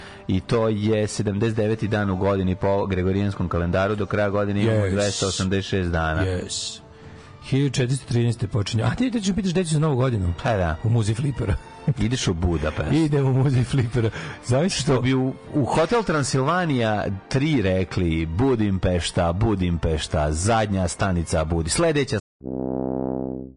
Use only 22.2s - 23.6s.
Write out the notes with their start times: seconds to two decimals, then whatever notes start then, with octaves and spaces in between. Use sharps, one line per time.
22.43 C2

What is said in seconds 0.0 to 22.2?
i to je 79. dan u godini po Gregorijanskom kalendaru, do kraja godine imamo Yes. 286 dana. Yes. 1413. počinje. A ti te ću pitaš gde ću za novu godinu? Pa da, U muzej Flipera. ideš u Budapest. Idemo u muzej Flipera. Zamisli Što bi u, u Hotel Transilvanija tri rekli Budimpešta, Budimpešta, zadnja stanica Budi, sledeća